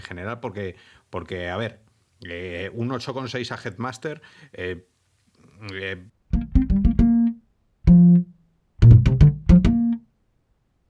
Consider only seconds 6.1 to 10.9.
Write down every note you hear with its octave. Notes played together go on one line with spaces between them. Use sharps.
A#3
C4
G3
A#3
A#3
F3
A#2
G2
C3
D3
F3
A#3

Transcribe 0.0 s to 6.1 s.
general, porque, porque a ver, eh, un 8,6 a Headmaster, eh, eh,